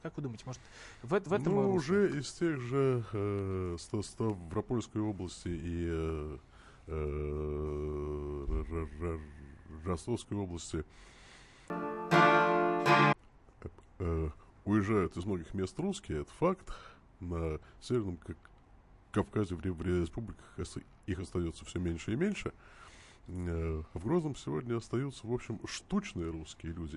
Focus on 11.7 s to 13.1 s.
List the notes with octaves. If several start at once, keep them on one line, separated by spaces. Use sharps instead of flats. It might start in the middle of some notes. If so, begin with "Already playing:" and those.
Already playing: F3 A3 D4
F3 A3 D4 F4
D3 G#3 D4 F4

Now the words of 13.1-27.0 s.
э, уезжают из многих мест русские, это факт. На Северном Кавказе, в, в республиках их остается все меньше и меньше. Э, в Грозном сегодня остаются, в общем, штучные русские люди.